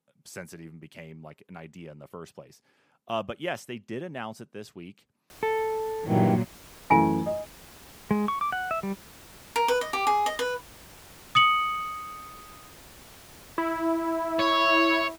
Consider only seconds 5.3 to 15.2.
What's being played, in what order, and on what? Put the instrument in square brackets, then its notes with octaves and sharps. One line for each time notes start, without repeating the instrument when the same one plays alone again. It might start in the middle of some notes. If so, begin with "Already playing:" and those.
[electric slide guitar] A4
[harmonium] G2 D#3 E3 [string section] A#2 F#3
[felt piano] F#2 E3 A3 [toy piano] F4 G#5
[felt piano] D#5
[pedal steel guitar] G#3
C#6
D6
F#5
E5
G3
[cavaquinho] A#4
B4
D#5
G4
G#4
D#5
B4
[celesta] D#6 C#7 F#7
[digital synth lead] E4
[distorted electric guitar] C#5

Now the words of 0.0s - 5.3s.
since it even became like an idea in the first place. Uh, but yes, they did announce it this week.